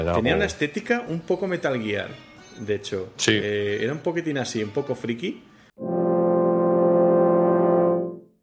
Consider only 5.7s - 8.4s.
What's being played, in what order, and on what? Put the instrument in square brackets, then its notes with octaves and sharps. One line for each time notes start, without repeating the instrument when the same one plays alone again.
[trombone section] A1 A2 C3 F3 G3 C5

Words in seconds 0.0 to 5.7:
Era Tenía algo- una estética un poco Metal Gear, de hecho. Sí. Eh, era un poquitín así, un poco friki.